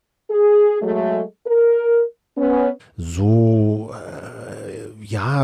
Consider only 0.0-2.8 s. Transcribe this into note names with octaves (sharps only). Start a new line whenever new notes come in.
G#4
F#3 G#3 A3
A#4
B3 C#4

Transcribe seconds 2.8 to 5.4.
so äh, ja